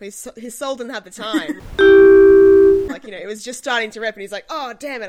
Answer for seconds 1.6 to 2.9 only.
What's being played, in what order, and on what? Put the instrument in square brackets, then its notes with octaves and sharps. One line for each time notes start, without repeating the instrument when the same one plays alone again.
[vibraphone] E4 G4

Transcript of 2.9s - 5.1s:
like you know, it was just starting to rip, and he's like, "Oh damn it,